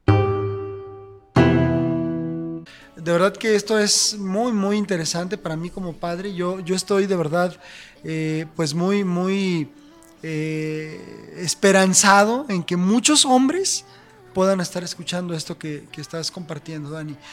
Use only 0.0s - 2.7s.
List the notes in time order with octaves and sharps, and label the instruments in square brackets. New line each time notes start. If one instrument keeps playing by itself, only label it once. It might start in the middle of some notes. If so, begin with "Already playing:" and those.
[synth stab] G#2 [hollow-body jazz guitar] G4
[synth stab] F2 C3 [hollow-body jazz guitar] E3 B3 E4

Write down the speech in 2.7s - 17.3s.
De verdad que esto es muy, muy interesante para mí como padre. Yo, yo estoy de verdad, eh, pues muy, muy eh, esperanzado en que muchos hombres puedan estar escuchando esto que, estás compartiendo, Dani.